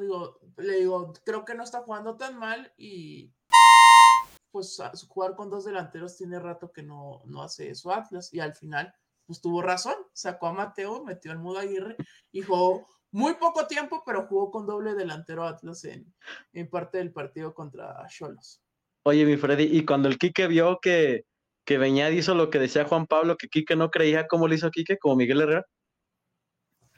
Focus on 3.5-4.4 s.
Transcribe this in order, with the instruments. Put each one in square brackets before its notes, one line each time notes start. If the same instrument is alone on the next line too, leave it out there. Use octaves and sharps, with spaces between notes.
[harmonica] A#5 C6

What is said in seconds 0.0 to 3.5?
Digo, le digo, creo que no está jugando tan mal y